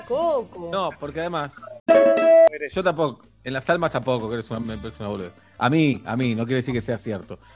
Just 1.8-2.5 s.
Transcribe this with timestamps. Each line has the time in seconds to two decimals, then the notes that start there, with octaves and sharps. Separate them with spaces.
1.88 E4 E5
1.94 C#5
2.06 E4
2.17 E4 E5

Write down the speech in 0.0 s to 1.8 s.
Coco. No, porque además,